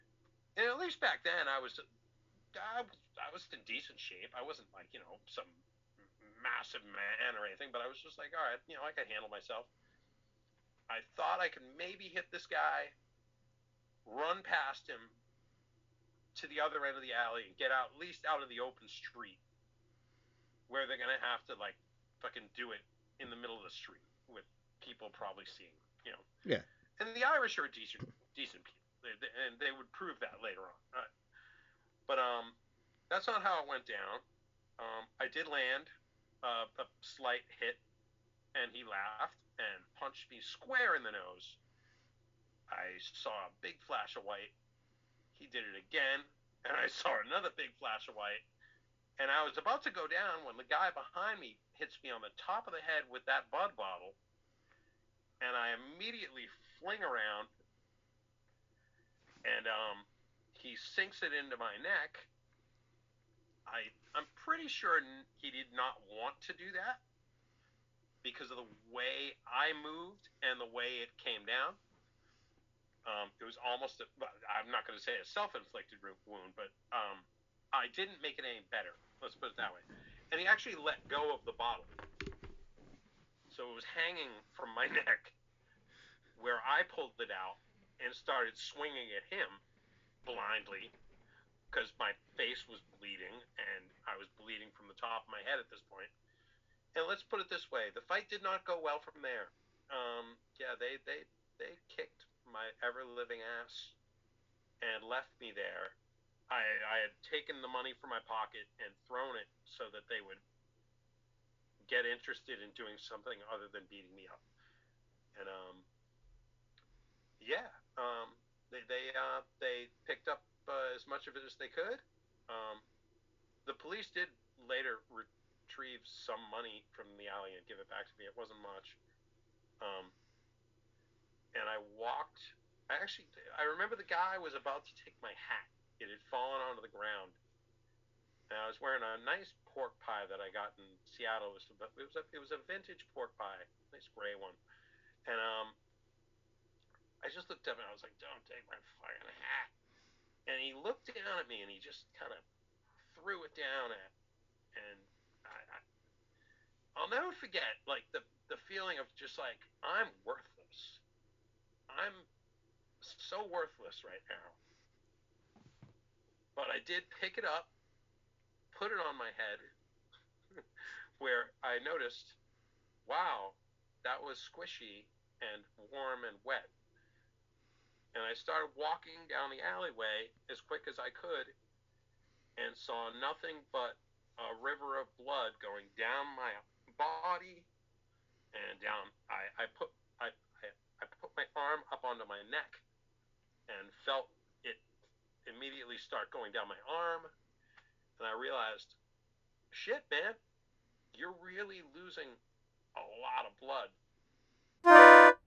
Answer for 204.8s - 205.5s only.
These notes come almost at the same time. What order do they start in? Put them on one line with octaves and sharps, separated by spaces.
F4 D#4 D5 B4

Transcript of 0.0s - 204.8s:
and at least back then, I was, I was, I was in decent shape. I wasn't like you know some massive man or anything, but I was just like, all right, you know, I can handle myself. I thought I could maybe hit this guy, run past him to the other end of the alley, and get out at least out of the open street, where they're gonna have to like fucking do it in the middle of the street with people probably seeing you know. Yeah. And the Irish are decent, decent people, they, they, and they would prove that later on. But um, that's not how it went down. Um, I did land a, a slight hit, and he laughed and punched me square in the nose. I saw a big flash of white. He did it again, and I saw another big flash of white. And I was about to go down when the guy behind me hits me on the top of the head with that Bud bottle. And I immediately fling around, and um, he sinks it into my neck. I I'm pretty sure he did not want to do that because of the way I moved and the way it came down. Um, it was almost, a, I'm not going to say a self-inflicted wound, but um, I didn't make it any better. Let's put it that way. And he actually let go of the bottle. So it was hanging from my neck where I pulled it out and started swinging at him blindly because my face was bleeding and I was bleeding from the top of my head at this point. And let's put it this way: the fight did not go well from there. Um, yeah, they they they kicked my ever living ass and left me there. I, I had taken the money from my pocket and thrown it so that they would get interested in doing something other than beating me up. And um, yeah, um, they they uh, they picked up uh, as much of it as they could. Um, the police did later retrieve some money from the alley and give it back to me. It wasn't much. Um, and I walked. I actually, I remember the guy was about to take my hat. It had fallen onto the ground, and I was wearing a nice pork pie that I got in Seattle. It was, it was a, it was a vintage pork pie, nice gray one, and um, I just looked up and I was like, "Don't take my fucking hat." And he looked down at me and he just kind of threw it down at, and I, I, I'll never forget like the the feeling of just like I'm worthless. I'm so worthless right now. But I did pick it up, put it on my head, where I noticed, wow, that was squishy and warm and wet. And I started walking down the alleyway as quick as I could and saw nothing but a river of blood going down my body and down. I, I put I, I, I put my arm up onto my neck and felt it immediately start going down my arm, and I realized, shit, man, you're really losing a lot of blood.